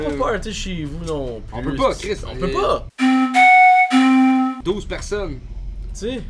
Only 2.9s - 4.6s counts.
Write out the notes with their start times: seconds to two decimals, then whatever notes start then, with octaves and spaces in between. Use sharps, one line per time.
2.99 C4
3.35 F#5
3.91 C4